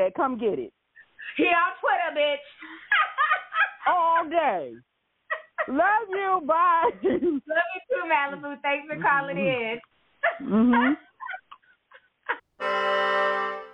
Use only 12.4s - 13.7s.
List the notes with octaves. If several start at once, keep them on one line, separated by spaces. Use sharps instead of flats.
G3 C4 A4 D5